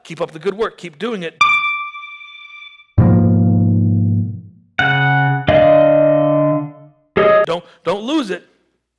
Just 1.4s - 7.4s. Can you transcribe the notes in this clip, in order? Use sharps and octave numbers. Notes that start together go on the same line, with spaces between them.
D6
G#2 B2 F3 A#3
C#3 F#5
D3 D5 D#5 F5
G#4 A4 C#5 D#5 D#6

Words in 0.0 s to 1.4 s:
Keep up the good work. Keep doing it.